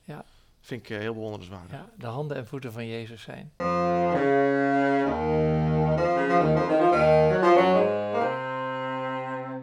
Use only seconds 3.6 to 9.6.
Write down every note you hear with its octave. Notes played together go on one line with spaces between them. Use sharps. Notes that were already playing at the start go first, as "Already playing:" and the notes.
Already playing: F2 F3
D#3
C#3
D#2 D#3
F2 F3
C#3
F3
D#2 D#3
F2 F3
D#3
F3
D#2 D#3
F#3
F3
F#2 F#3
G#2 G#3
A#3
C3 C4